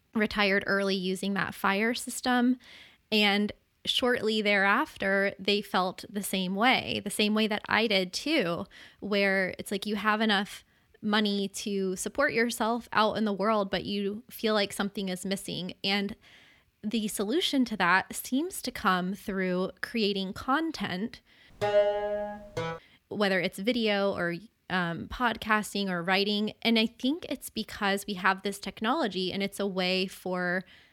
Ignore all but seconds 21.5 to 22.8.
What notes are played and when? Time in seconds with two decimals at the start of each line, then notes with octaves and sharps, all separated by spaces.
21.62 G#3
22.57 E3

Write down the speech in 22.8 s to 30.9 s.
whether it's video or um, podcasting or writing. And I think it's because we have this technology and it's a way for